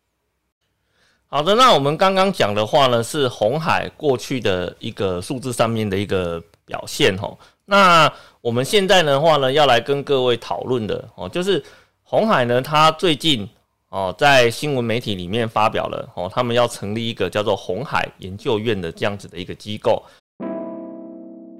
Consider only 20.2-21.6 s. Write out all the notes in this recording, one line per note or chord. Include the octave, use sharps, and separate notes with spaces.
G3 A#3 C4 D#4 E4